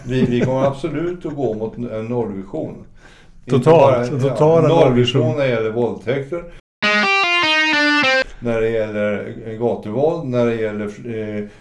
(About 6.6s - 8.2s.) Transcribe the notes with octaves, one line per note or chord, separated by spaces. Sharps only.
G#3
G4
F4
D#4
D4
C4